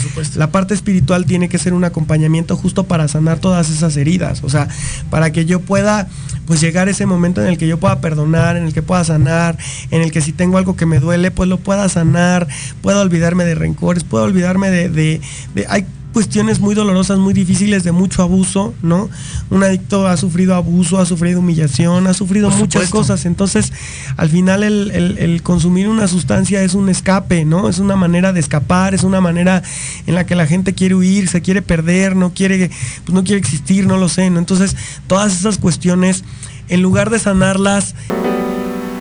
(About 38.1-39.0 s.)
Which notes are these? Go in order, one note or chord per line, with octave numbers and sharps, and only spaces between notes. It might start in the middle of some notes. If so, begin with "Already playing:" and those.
Already playing: F#3 G3 A3 B3
G3 B3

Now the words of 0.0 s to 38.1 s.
La parte espiritual tiene que ser un acompañamiento justo para sanar todas esas heridas. O sea, para que yo pueda pues llegar ese momento en el que yo pueda perdonar, en el que pueda sanar, en el que si tengo algo que me duele, pues lo pueda sanar, pueda olvidarme de rencores, pueda olvidarme de, de, de hay cuestiones muy dolorosas, muy difíciles, de mucho abuso, ¿no? Un adicto ha sufrido abuso, ha sufrido humillación, ha sufrido muchas cosas. Entonces, al final el, consumir una sustancia es un escape, ¿no? Es una manera de escapar, es una manera en la que la gente quiere huir, se quiere perder, no quiere, pues no quiere existir, no lo sé, ¿no? Entonces, todas esas cuestiones, en lugar de sanarlas,